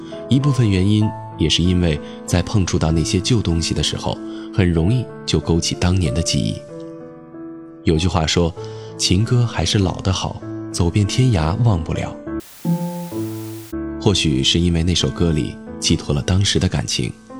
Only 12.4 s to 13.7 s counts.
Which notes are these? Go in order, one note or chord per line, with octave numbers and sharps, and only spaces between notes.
F3
A2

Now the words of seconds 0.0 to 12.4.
一部分原因也是因为在碰触到那些旧东西的时候，很容易就勾起当年的记忆。有句话说：“情歌还是老的好，走遍天涯忘不了。”